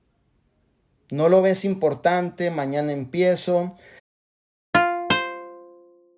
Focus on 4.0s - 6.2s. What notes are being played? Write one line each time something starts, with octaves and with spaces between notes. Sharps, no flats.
F4
C5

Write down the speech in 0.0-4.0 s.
No lo ves importante, mañana empiezo.